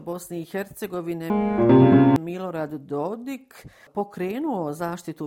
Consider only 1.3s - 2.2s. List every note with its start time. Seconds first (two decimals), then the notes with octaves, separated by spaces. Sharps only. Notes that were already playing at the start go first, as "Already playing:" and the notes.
Already playing: G#3 A#3
1.58 A#2
1.69 C3
1.81 C#3
1.92 C#3